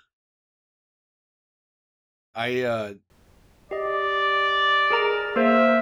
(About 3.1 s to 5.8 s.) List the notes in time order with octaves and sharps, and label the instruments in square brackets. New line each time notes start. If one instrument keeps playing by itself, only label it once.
[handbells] G4 D#5 [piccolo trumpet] D5
[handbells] G#4 A#4 A#5
[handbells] A#3 A#4 C5 [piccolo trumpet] E5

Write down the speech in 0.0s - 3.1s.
I uh